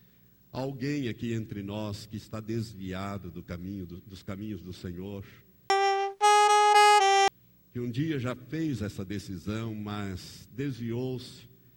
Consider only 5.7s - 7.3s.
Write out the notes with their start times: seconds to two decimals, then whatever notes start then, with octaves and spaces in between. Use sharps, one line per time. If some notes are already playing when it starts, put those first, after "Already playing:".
Already playing: G4
6.22 G#4
6.49 G#4
6.74 G#4
7.00 G4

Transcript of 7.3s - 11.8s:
que um dia já fez essa decisão, mas desviou-se